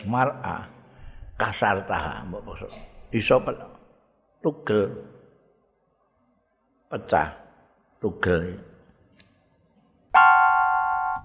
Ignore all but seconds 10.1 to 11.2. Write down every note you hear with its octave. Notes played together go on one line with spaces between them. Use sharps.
F#5 G5 A5 C6 C#6 F6